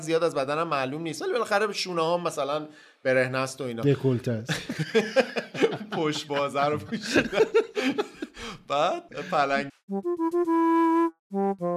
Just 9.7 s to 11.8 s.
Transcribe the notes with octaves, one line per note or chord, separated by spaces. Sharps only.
G3
F4
E4
F4
E4
G3
F3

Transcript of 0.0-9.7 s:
زیاد از بدنم معلوم نیست. ولی بالاخره شونه ها مثلا برهنه است و اینا. دکولت است. پشت بازه رو پوشیدن. بعد پلنگی